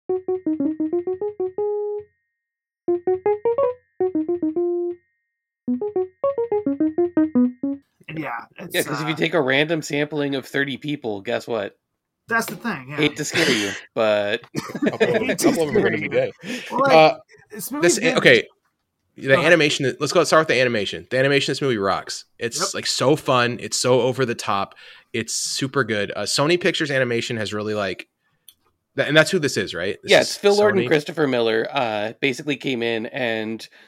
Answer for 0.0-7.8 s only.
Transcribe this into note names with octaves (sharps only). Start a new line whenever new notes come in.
F#4
F#4
D#4
C#4
D#4
D#4
F4
F#4
G#4
F#4
G#4
F4
F#4
G#4
A#4
C#5
B4
F#4
D#4
F4
D#4
F4
B3
G#4
F#4
C#5
A#4
G#4
C#4
D#4
F4
D#4
B3
C#4